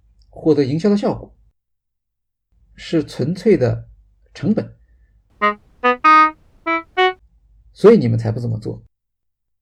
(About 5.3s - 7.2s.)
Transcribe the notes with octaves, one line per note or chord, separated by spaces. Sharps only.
G#3
B3
D#4
E4
F#4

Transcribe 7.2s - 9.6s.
所以你们才不这么做。